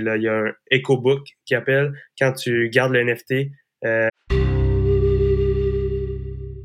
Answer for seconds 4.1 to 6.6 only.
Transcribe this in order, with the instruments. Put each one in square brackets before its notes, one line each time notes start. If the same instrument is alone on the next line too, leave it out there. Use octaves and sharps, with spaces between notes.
[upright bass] C2 G2 [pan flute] G4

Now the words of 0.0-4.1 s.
Là. Il y a un EcoBook qui appelle. Quand tu gardes le NFT,